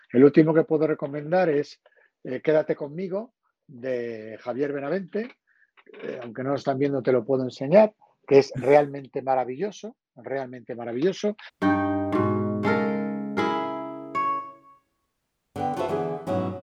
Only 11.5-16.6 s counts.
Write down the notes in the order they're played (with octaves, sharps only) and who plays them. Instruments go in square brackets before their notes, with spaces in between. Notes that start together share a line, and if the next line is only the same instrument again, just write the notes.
[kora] G2 D#4 G5
G#2 B2
C#3 G#3 A4 A#4
E4 G#4 A#4
C#5
[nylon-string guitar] D3 B3 G5
F4 F#4 A4 B4 C5 E5
D3 E3 B3 G#4
G#2 B2 F#3 C#4 E4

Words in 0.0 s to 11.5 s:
El último que puedo recomendar es eh, Quédate conmigo de Javier Benavente. Eh, aunque no lo están viendo, te lo puedo enseñar, que es realmente maravilloso, realmente maravilloso.